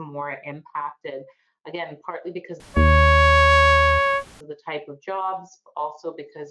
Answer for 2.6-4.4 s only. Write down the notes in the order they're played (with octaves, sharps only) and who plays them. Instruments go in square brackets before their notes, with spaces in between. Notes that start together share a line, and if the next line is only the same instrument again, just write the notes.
[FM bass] D#2 [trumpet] C#5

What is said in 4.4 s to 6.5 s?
of the type of jobs, also because